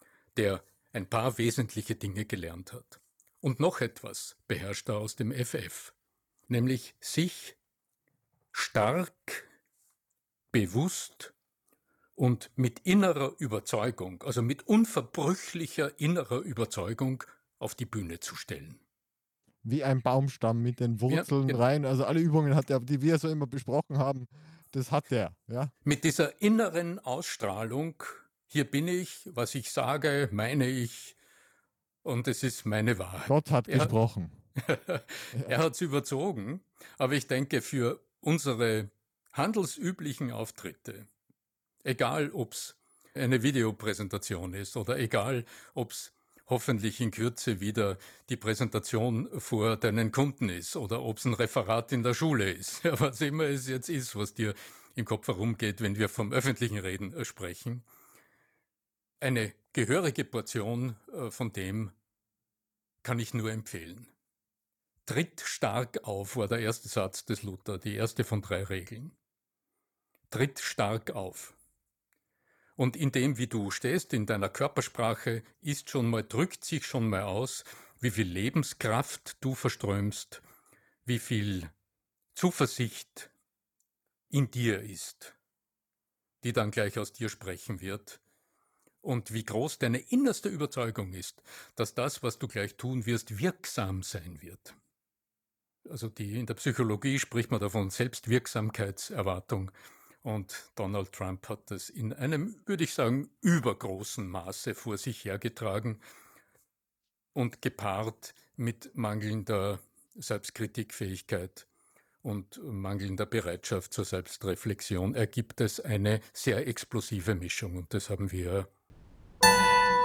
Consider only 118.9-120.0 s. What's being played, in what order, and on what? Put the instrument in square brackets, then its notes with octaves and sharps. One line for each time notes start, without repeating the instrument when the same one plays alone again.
[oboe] B4 [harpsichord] A5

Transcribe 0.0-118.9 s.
der ein paar wesentliche Dinge gelernt hat. Und noch etwas beherrscht er aus dem FF, nämlich sich stark, bewusst und mit innerer Überzeugung, also mit unverbrüchlicher innerer Überzeugung auf die Bühne zu stellen. Wie ein Baumstamm mit den Wurzeln ja, genau. rein. Also alle Übungen hat er, die wir so immer besprochen haben, das hat er, ja. Mit dieser inneren Ausstrahlung, hier bin ich, was ich sage, meine ich, und es ist meine Wahrheit. Gott hat er, gesprochen. er hat es überzogen, aber ich denke, für unsere handelsüblichen Auftritte, Egal, ob's eine Videopräsentation ist oder egal, ob's hoffentlich in Kürze wieder die Präsentation vor deinen Kunden ist oder ob's ein Referat in der Schule ist. Ja, was immer es jetzt ist, was dir im Kopf herumgeht, wenn wir vom öffentlichen Reden äh, sprechen. Eine gehörige Portion äh, von dem kann ich nur empfehlen. Tritt stark auf war der erste Satz des Luther, die erste von drei Regeln. Tritt stark auf. Und in dem, wie du stehst, in deiner Körpersprache, ist schon mal, drückt sich schon mal aus, wie viel Lebenskraft du verströmst, wie viel Zuversicht in dir ist, die dann gleich aus dir sprechen wird, und wie groß deine innerste Überzeugung ist, dass das, was du gleich tun wirst, wirksam sein wird. Also die, in der Psychologie spricht man davon Selbstwirksamkeitserwartung. Und Donald Trump hat das in einem, würde ich sagen, übergroßen Maße vor sich hergetragen und gepaart mit mangelnder Selbstkritikfähigkeit und mangelnder Bereitschaft zur Selbstreflexion ergibt es eine sehr explosive Mischung und das haben wir